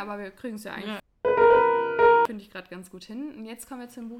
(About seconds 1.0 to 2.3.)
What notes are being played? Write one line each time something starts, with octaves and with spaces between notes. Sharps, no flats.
B4
A#4
B4
A#4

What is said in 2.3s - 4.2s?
finde ich, gerade ganz gut hin. Und jetzt kommen wir zum Buch.